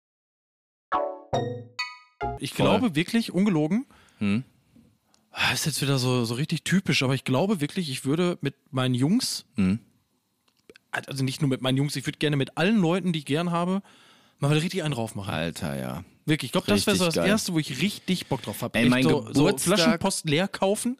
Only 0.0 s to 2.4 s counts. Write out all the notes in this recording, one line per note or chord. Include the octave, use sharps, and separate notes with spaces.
D4 E4 F#4 A4 C#5
A2 C3 A#3 B3 A#6
B5 D#6 C#7
B1 G#4 F5